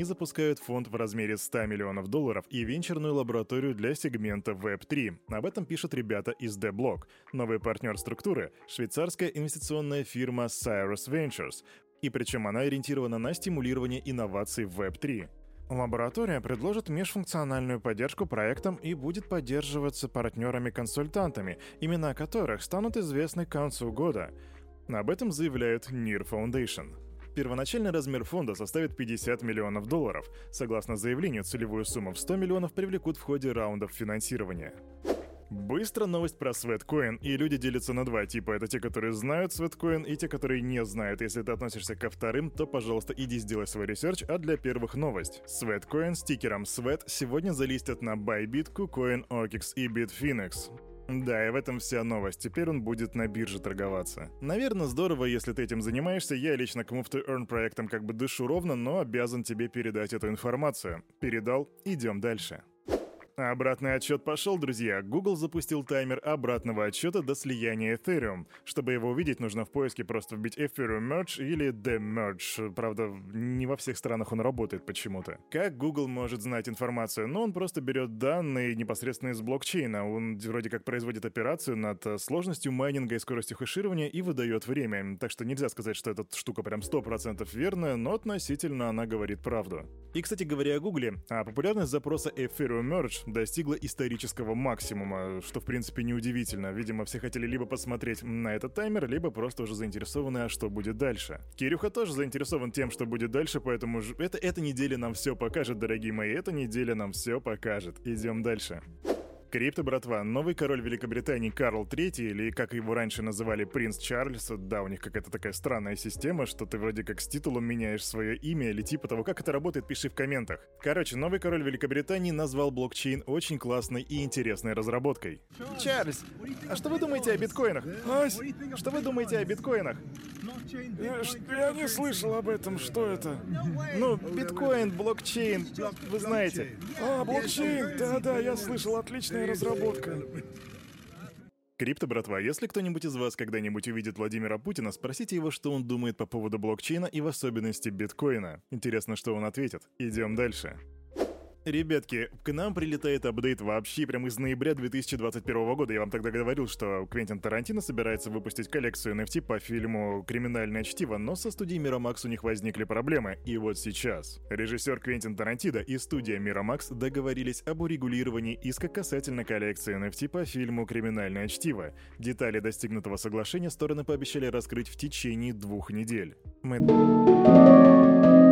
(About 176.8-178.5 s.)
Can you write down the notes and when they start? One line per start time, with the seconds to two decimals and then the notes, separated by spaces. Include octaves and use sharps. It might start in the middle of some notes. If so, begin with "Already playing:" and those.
Already playing: D3 F#3 A#3 D#4
176.89 A4
177.27 F#4
177.45 F3 A3 C4 D#4 D#5
177.55 D5
177.66 C#5
177.85 C#5
178.03 D5
178.23 F3 A3 C4 D#4 D#5